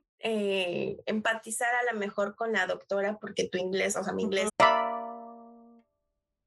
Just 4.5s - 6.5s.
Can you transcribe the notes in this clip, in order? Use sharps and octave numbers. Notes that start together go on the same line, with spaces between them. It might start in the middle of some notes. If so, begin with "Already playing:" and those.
A#3 D5 E5 B5